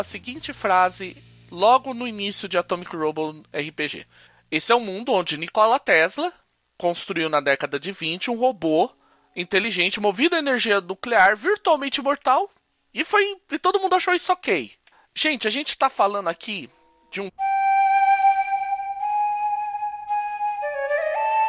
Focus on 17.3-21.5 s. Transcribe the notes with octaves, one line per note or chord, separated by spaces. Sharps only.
G5
G#5
G#5
D5
C#5
D5
E5
D#5
A5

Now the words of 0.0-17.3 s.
a seguinte frase logo no início de Atomic Robo RPG. Esse é um mundo onde Nikola Tesla construiu na década de 20 um robô inteligente, movido a energia nuclear, virtualmente mortal. E foi. E todo mundo achou isso ok. Gente, a gente tá falando aqui de um